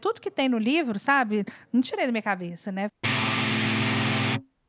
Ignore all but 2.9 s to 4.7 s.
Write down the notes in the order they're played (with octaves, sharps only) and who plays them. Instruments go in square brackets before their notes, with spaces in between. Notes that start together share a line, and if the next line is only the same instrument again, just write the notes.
[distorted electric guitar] A2 C3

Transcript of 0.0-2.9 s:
Tudo que tem no livro, sabe? Não tirei da minha cabeça, né?